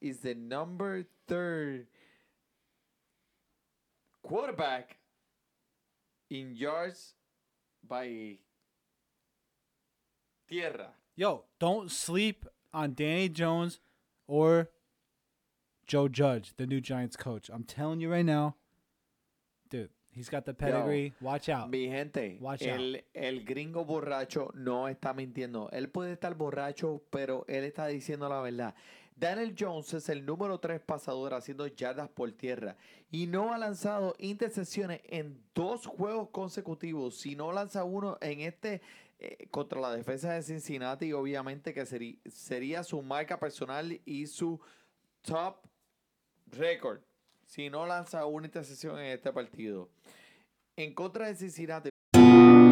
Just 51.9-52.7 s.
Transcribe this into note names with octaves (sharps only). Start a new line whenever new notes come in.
B2 B3 F4
F4
D4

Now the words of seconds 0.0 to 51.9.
is the number third quarterback in yards by tierra. Yo, don't sleep on Danny Jones or Joe Judge, the new Giants coach. I'm telling you right now, he's got the pedigree. Watch out. Mi gente, Watch el, el gringo borracho no está mintiendo. Él puede estar borracho, pero él está diciendo la verdad. Daniel Jones es el número 3 pasador haciendo yardas por tierra y no ha lanzado intercepciones en dos juegos consecutivos. Si no lanza uno en este eh, contra la defensa de Cincinnati, obviamente que seri- sería su marca personal y su top récord. Si no lanza una intercepción en este partido. En contra de Cincinnati,